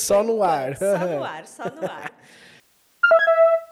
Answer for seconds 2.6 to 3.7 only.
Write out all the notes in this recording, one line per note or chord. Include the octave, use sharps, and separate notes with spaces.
F6
E5
G#6
E5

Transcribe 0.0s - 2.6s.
Só no ar. Só no ar, só no ar.